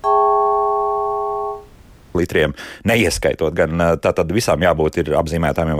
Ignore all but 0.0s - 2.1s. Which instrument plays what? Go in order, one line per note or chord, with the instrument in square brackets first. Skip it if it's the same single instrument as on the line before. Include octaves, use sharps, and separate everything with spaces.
[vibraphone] G#4 E5 G5 A5 C#6